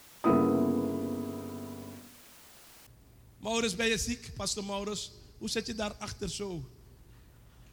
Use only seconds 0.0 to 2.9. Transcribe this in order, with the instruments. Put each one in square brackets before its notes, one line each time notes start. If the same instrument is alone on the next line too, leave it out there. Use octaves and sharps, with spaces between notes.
[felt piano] G1 C#3 A#3 B3 E4 D#6